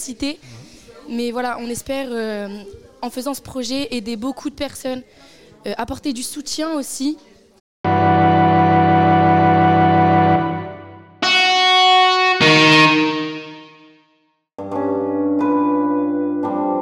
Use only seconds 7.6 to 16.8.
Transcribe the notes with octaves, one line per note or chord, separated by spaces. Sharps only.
G2 E3 F#4 D5 F#5 B5
F#4
D#3
G2
G2 C#4
F4 B4
F3 G3 C4 D4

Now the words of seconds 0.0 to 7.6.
citer. Mais voilà, on espère, euh, en faisant ce projet, aider beaucoup de personnes, euh, apporter du soutien aussi,